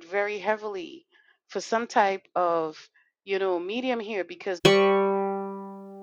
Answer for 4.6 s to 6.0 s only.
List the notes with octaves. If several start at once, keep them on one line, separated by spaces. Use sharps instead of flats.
G3 C#6